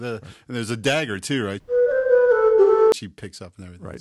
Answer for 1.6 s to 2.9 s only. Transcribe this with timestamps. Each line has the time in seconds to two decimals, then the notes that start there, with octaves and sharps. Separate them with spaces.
1.69 B4
1.88 D5
1.91 C5
2.08 B4
2.28 B4
2.32 A4
2.58 G4
2.66 A4